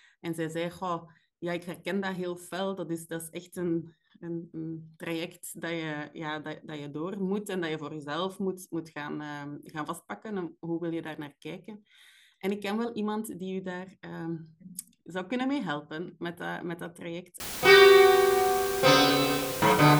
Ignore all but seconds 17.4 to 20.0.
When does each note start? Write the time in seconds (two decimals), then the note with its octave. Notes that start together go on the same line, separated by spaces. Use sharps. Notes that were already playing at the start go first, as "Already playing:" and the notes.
17.63 B3 F#4 G4
18.83 C#3 B3 C4
19.62 G#2 F#3
19.79 B2 D3 B3